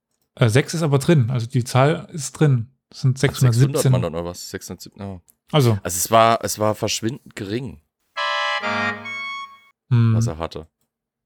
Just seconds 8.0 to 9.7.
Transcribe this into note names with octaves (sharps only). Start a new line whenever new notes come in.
D5 E5 G#5 B5 C6
G#2 G#3 A#3 D#5 F5 D6
C#6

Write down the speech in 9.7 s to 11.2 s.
hm. was er hatte.